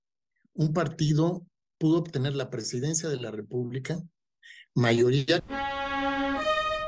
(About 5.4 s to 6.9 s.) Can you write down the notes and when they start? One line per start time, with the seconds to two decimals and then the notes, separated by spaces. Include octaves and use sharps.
5.52 C#4
6.40 D#5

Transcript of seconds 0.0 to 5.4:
un partido pudo obtener la presidencia de la República, mayoría